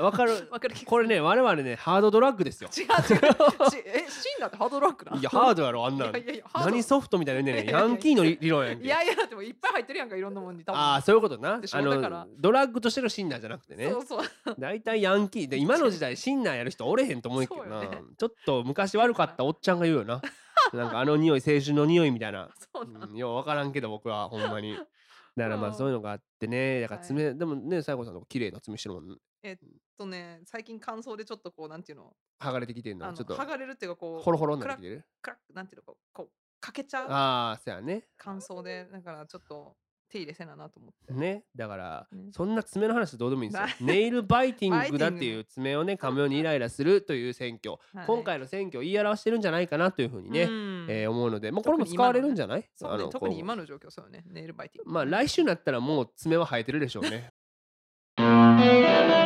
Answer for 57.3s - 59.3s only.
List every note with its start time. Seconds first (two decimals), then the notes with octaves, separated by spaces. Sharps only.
58.19 A#2
58.59 B3
58.83 G3 E4
59.09 E4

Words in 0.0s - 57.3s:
わかる。わかる気がする。これね我々ねハードドラッグですよ。違う違う。ち えシンナーってハードロックないいやハードやろあんなの。いやいや何ソフトみたいなねヤンキーの理理論やんけ。いやいやだってもういっぱい入ってるやんかいろんなもんに多分。ああそういうことな。でしょあのドラッグとしてのシンナーじゃなくてね。そうそう。大体ヤンキー。で今の時代シンナーやる人おれへんと思うけどな、 ね。ちょっと昔悪かったおっちゃんが言うよな。なんかあの匂い青春の匂いみたいな、そうなうん、よう分からんけど僕はほんまにだからまうんあそういうのがあってね。だから爪、でもね西郷さんの綺麗な爪してるもん。とね最近乾燥でちょっとこうなんていうの？剥がれてきてんの？あのちょっと剥がれるっていうかこうホロホロになってきてる？クラックなんていうのこうこうかけちゃうああそうやね。乾燥でだからちょっと手入れせななと思って。ね。だから、ねそんな爪の話どうでもいいんですよ。な ネイルバイティングだっていう爪をね噛むようにイライラするという選挙、はい。今回の選挙を言い表してるんじゃないかなというふうにね、うんえー思うので、まあ、これも使われるんじゃない？そうね特に今の状況そうよねネイルバイティングまあ来週になったらもう爪は生えてるでしょうね。